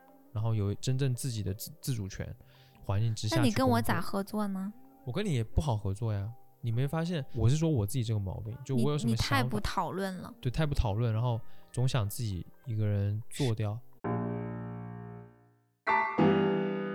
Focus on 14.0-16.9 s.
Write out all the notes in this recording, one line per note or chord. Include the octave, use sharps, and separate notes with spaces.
A#1
A5 A#5 C#6 D6 B6 C7
G2 E3 B3